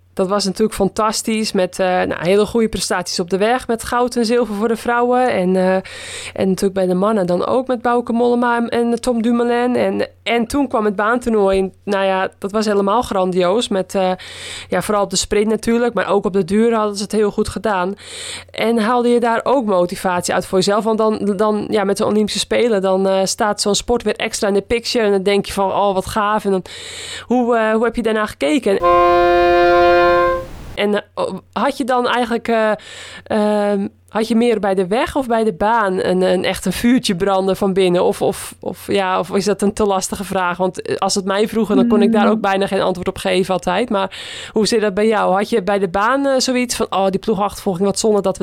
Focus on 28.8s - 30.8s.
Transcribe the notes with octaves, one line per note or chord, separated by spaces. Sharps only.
F4 C5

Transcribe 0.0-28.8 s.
dat was natuurlijk fantastisch. Met eh, nou, hele goede prestaties op de weg. Met goud en zilver voor de vrouwen. En, en natuurlijk bij de mannen dan ook met Bouke Mollema en Tom Dumoulin. En, en toen kwam het baantoernooi. Nou ja, dat was helemaal grandioos. Met eh, ja, vooral op de sprint natuurlijk. Maar ook op de duur hadden ze het heel goed gedaan. En haalde je daar ook motivatie uit voor jezelf? Want dan, dan ja, met de Olympische Spelen, dan eh, staat zo'n sport weer extra in de picture. En dan denk je van, oh wat gaaf. En dan, hoe, eh, hoe heb je daarna gekeken?